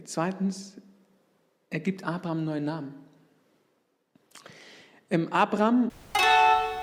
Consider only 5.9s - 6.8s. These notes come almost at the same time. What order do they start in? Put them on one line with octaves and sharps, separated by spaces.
G#4 F#4 A4